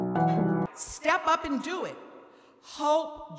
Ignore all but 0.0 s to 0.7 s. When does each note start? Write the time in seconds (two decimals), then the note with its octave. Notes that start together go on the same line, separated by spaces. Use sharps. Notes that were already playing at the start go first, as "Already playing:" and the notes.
Already playing: B1
0.15 E3 F#5
0.37 C2